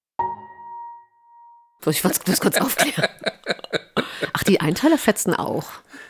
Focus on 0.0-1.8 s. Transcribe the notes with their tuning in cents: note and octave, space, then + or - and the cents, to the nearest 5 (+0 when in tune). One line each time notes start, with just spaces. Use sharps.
A#5 +15